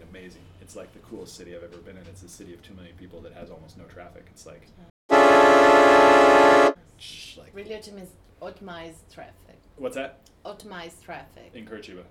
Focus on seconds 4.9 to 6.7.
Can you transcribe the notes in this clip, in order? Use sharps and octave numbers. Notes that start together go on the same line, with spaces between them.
C#4 D4 F4 G#4 A4 E5